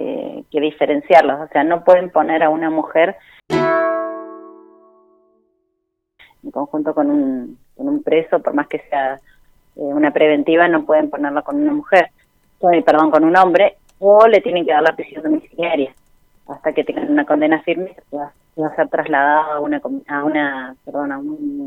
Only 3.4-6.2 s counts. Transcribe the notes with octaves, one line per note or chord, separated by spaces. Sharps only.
A3 E4 F#4 A4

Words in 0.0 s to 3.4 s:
que, diferenciarlos, o sea, no pueden poner a una mujer